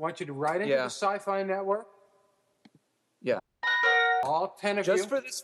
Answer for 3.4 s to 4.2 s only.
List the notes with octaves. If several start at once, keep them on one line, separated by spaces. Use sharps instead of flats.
B5 F#6 A#6
A#4 C#5 F#5